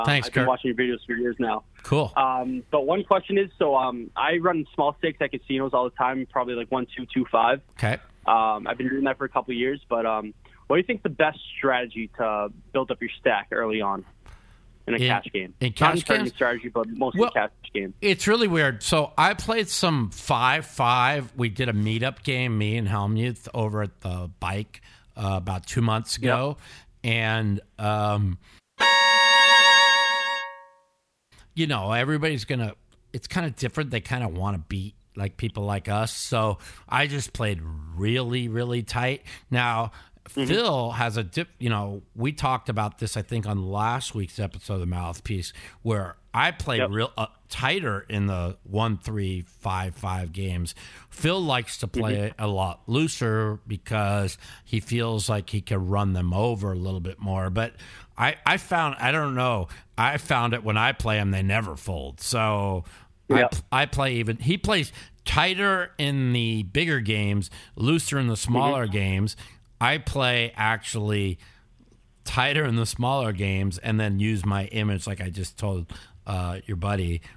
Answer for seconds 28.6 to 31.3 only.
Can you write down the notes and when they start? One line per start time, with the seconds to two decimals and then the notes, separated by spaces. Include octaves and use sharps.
28.80 C#5 A#5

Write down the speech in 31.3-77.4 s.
you know everybody's gonna. It's kind of different. They kind of want to beat like people like us. So I just played really really tight. Now. Mm-hmm. Phil has a dip. You know, we talked about this. I think on last week's episode of the Mouthpiece, where I play Yep. real uh, tighter in the one three five five games. Phil likes to play mm-hmm. it a lot looser because he feels like he can run them over a little bit more. But I, I found I don't know. I found it when I play them, they never fold. So Yep. I, I play even. He plays tighter in the bigger games, looser in the mm-hmm. smaller games. I play actually tighter in the smaller games and then use my image like I just told uh, your buddy